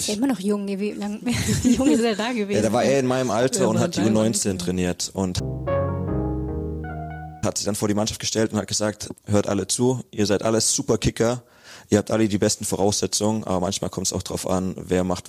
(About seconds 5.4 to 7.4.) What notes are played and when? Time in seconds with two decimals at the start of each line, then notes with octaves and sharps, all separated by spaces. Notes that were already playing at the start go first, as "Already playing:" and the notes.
Already playing: C2 C3 D#3
5.67 F#2 C#3 F3 C#5
5.88 A#4
6.07 C2 C3 D#3 G#4
6.48 D#2 D#3
6.84 F#5
6.89 D#2 D#3 F5
7.10 F#5